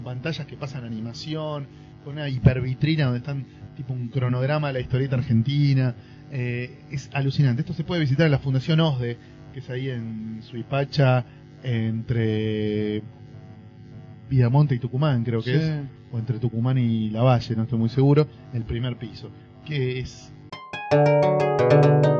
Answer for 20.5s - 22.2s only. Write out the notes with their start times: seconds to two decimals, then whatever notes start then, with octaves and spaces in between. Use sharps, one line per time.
20.52 C6
20.73 G#5
20.91 D3
21.06 A#4
21.22 F#3
21.40 G#4
21.59 B2
21.70 D3
21.83 D3
22.03 D#4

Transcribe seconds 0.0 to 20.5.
pantallas que pasan animación, con una hipervitrina donde están tipo un cronograma de la historieta argentina. Eh, es alucinante. Esto se puede visitar en la Fundación OSDE, que es ahí en Suipacha, entre Vidamonte y Tucumán, creo que Sí. es, o entre Tucumán y La Valle, no estoy muy seguro, el primer piso, que es